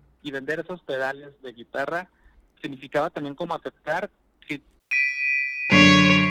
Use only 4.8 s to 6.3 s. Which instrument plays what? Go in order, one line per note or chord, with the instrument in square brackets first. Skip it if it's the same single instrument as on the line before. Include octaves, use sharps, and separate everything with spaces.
[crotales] B6 D7 D#7
[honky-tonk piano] F#2 D3 B6 [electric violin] C#5 [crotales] C7 D7 F7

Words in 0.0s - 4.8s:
y vender esos pedales de guitarra significaba también como aceptar que,